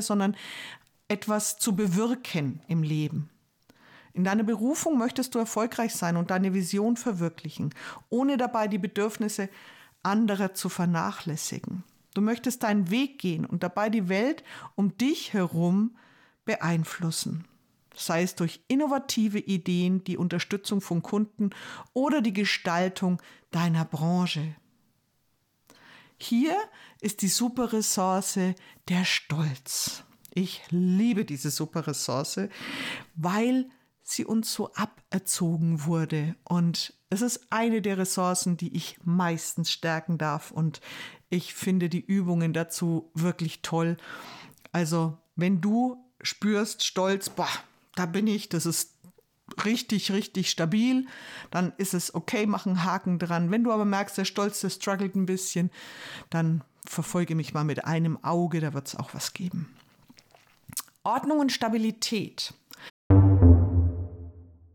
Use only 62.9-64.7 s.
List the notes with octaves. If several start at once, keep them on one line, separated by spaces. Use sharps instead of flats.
G2
F2